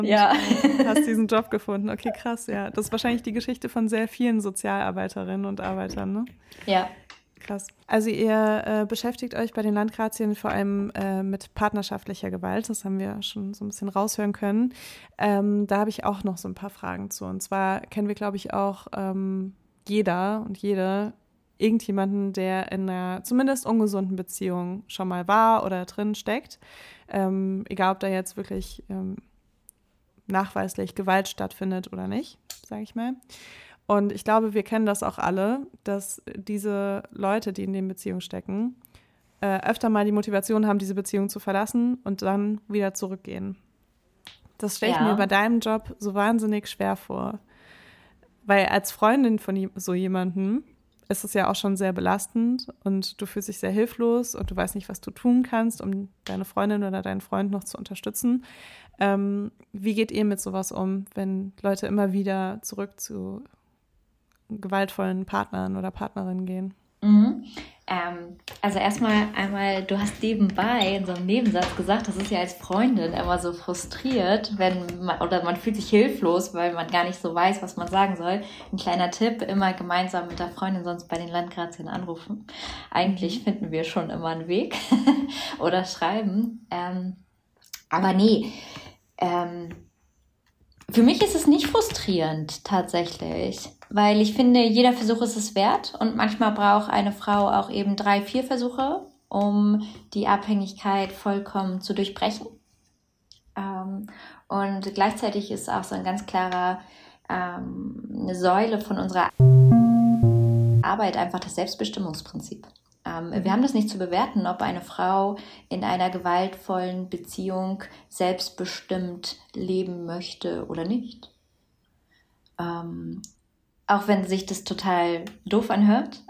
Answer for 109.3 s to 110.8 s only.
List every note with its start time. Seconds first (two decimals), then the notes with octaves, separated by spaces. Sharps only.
109.40 C3
109.71 A#3
110.23 A#2